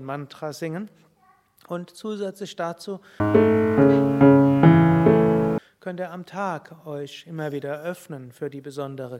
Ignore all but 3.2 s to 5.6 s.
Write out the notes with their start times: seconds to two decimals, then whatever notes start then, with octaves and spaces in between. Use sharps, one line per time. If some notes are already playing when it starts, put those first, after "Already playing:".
Already playing: G#2
3.35 A3
3.77 C#3
4.21 C#3
4.63 E3
5.06 A3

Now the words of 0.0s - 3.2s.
Mantra singen. Und zusätzlich dazu